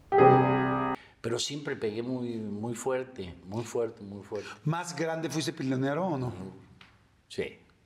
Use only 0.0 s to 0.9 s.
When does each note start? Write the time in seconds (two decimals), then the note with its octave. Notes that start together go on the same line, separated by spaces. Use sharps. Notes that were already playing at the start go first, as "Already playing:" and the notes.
0.12 G4
0.18 C2 C3 G3 G#4